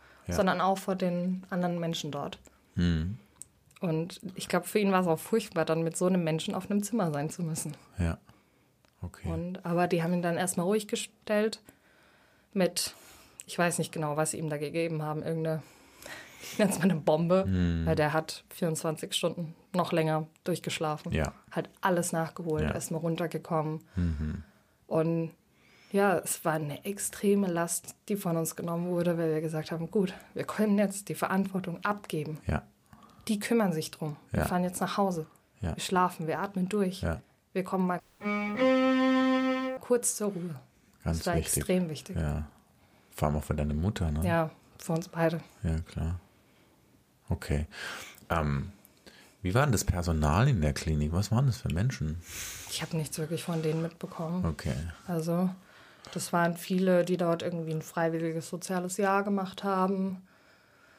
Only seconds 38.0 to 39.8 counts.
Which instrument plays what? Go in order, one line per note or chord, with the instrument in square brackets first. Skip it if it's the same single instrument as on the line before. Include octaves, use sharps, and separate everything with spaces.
[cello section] G#3
C4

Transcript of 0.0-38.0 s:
Ja. sondern auch vor den anderen Menschen dort. Hm. Und ich glaube, für ihn war es auch furchtbar, dann mit so einem Menschen auf einem Zimmer sein zu müssen. Ja. Okay. Und, aber die haben ihn dann erstmal ruhig gestellt mit, ich weiß nicht genau, was sie ihm da gegeben haben, irgendeine, ich nenne es mal eine Bombe, Hm. weil der hat 24 Stunden noch länger durchgeschlafen. Ja. Hat alles nachgeholt, Ja. Mhm. erstmal runtergekommen. Und ja, es war eine extreme Last, die von uns genommen wurde, weil wir gesagt haben, gut, wir können jetzt die Verantwortung abgeben. ja. Die kümmern sich drum. Wir Ja. fahren jetzt nach Hause. Ja. Wir schlafen, wir atmen durch. Ja. Wir kommen mal